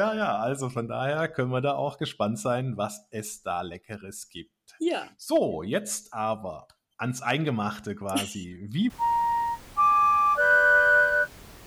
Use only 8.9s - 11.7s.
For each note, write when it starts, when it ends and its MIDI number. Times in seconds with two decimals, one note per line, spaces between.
8.98 9.51 82
9.76 10.35 80
9.76 10.35 86
10.37 11.21 71
10.37 11.21 74
10.37 11.21 90
10.37 11.21 91